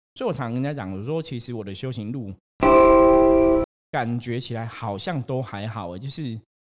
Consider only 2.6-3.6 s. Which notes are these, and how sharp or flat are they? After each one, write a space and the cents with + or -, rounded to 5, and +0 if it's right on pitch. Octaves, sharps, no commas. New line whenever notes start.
E4 +0 G4 +0 C5 +5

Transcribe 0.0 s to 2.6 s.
所以我常跟人家讲，我说其实我的修行路。